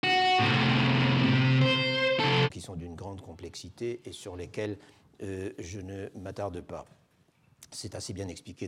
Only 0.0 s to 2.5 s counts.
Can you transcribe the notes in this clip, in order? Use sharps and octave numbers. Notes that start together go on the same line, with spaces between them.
F#4
A2 C3
C3
C5
C3 A4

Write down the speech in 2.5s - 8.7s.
qui sont d'une grande complexité et sur lesquelles euh, je ne m'attarde pas. C'est assez bien expliqué